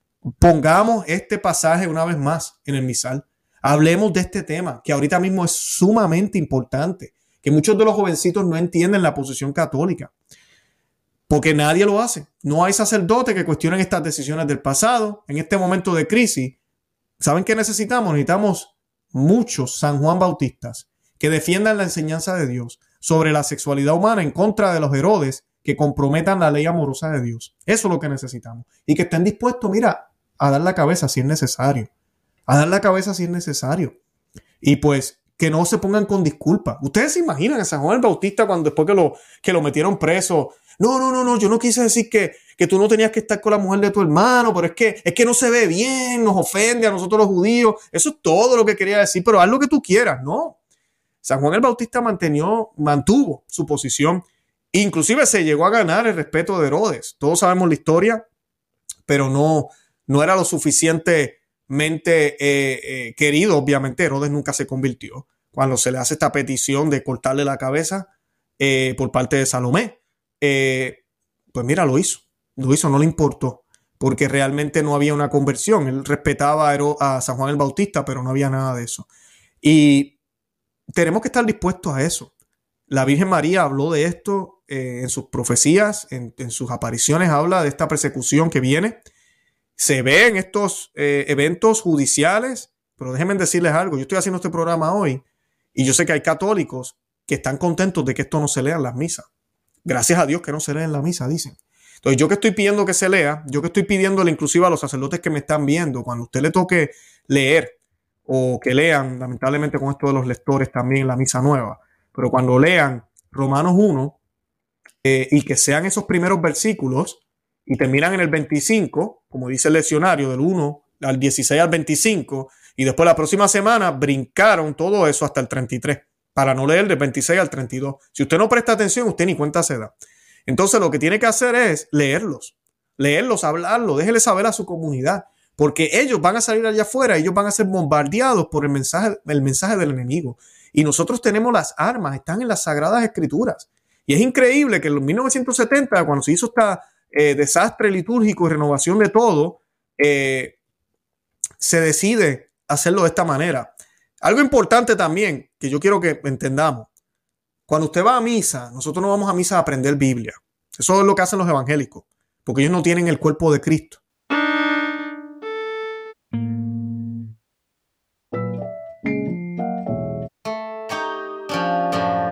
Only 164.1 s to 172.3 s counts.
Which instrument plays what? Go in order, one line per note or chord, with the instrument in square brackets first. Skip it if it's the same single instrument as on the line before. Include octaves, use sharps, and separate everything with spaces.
[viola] D4 D#4
A4
[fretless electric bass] A2 [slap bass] A#3
[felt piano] A#2 F#3 B4 E6 B6
D5 E5
A#1 C#3 G#3 C7 D7
F3
F#3 A#3 D#5 F5 F#5
B1 E2 G#3 B3 C#5 E5
[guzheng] A3
D#4 G4 C#5 A#5
F3 C#4 D4
F#2 A2 F3 D4